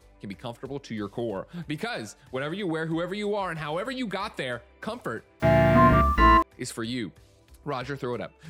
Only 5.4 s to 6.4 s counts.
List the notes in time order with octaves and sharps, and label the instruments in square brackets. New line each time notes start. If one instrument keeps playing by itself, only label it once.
[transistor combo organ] D2 A#2 F3 [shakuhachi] E5 [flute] G#5
[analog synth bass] B3 [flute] C6
[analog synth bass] C#2 [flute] D6
[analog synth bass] A#1 [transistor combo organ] A3 B5 F6 [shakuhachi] E4 [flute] C6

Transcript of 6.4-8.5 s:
is for you. Roger, throw it up.